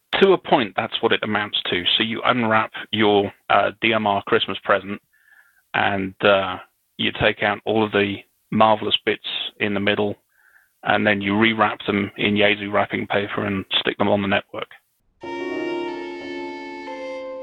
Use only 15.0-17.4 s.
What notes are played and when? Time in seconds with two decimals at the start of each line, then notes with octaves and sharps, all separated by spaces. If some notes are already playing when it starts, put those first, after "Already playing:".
15.23 C#4 F4 A#4
15.40 D#4 F#4
15.51 D#4
15.56 C#4 F4
15.88 A4
16.21 C#4 F4
16.87 C5